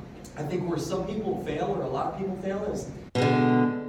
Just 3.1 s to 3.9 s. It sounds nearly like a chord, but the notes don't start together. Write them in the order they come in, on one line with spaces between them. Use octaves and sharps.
B2 G#3 D3